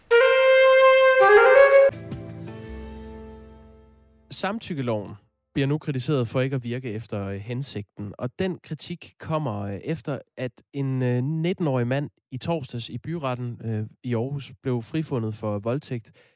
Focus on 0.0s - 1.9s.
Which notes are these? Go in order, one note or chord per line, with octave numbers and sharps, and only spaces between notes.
A#4
C5
G4
G#4
A#4
C5
C#5
C#5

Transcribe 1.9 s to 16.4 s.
Samtykkeloven bliver nu kritiseret for ikke at virke efter øh, hensigten, og den kritik kommer øh, efter, at en øh, 19-årig mand i torsdags i byretten øh, i Aarhus blev frifundet for voldtægt,